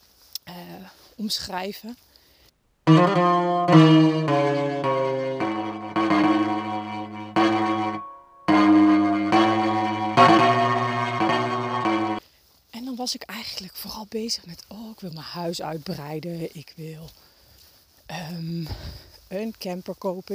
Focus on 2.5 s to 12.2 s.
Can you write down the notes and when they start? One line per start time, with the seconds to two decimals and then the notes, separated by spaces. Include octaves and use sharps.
2.87 D#3
2.97 F3
3.07 G3
3.15 F3
3.68 F3
3.72 D#3
4.28 C#3
4.84 C3
5.40 G#2
5.96 G#2
6.10 G2
6.24 G#2
7.36 G#2
8.48 G2
9.32 G#2
10.17 A#2
10.28 G#2
10.39 A#2
11.20 G#2
11.29 A#2
11.85 G#2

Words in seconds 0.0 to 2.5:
uh, omschrijven.